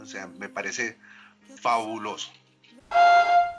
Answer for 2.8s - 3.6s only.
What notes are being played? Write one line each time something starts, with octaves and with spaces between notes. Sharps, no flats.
F5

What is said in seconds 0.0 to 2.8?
O sea, me parece fabuloso.